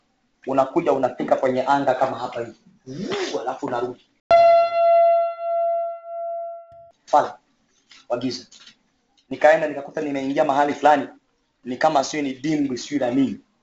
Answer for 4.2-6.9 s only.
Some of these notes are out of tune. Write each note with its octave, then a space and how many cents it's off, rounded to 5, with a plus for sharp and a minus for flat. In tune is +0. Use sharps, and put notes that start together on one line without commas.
E5 +45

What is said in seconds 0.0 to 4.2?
Unakuja unafika kwenye anga kama hapa hivi. Alafu unarudi.